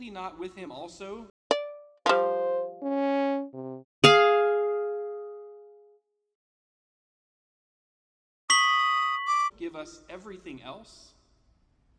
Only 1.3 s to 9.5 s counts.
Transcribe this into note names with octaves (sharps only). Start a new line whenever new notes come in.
D5
F3 G3 C5
C#4
C3
G#4 F5
C#6 D#6 B6 F#7
D6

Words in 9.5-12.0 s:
give us everything else?